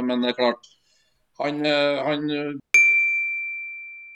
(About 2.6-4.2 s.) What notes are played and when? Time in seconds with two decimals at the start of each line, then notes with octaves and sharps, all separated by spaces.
2.74 D7